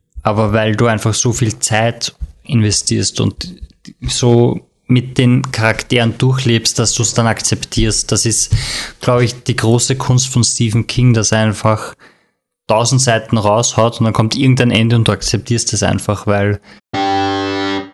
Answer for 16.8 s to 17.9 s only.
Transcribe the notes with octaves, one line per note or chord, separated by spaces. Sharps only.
D4 G4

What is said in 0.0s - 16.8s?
Aber weil du einfach so viel Zeit investierst und so mit den Charakteren durchlebst, dass du es dann akzeptierst. Das ist, glaube ich, die große Kunst von Stephen King, dass er einfach tausend Seiten raushaut und dann kommt irgendein Ende und du akzeptierst es einfach, weil